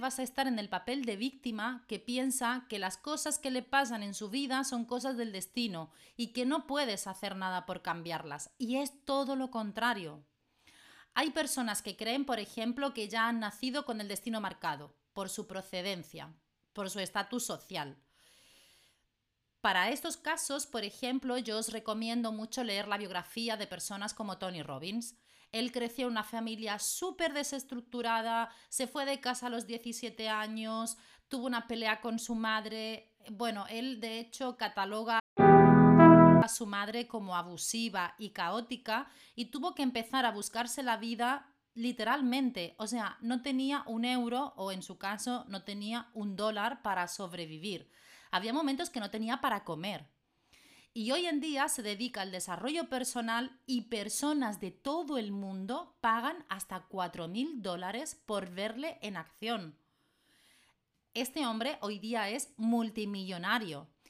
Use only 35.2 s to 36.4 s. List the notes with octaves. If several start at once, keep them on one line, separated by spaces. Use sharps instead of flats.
E2 B2 G#3 B3 G4
E4